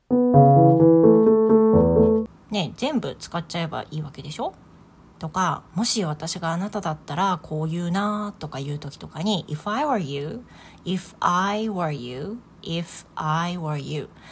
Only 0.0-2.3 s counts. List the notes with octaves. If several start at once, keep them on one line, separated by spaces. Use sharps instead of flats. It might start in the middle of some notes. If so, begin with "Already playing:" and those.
B3
C#3
E3
E3
A3
A3
A3
E2
A3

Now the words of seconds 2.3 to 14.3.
ね、全部使っちゃえばいいわけでしょ とか、もし私があなただったらこう言うなとか言う時とかに If I were you, if I were you, if I were you